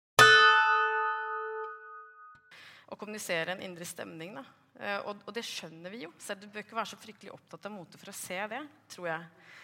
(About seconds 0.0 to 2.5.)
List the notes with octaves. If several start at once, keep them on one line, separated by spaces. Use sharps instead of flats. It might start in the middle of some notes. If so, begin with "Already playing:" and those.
A4 D#6 F#6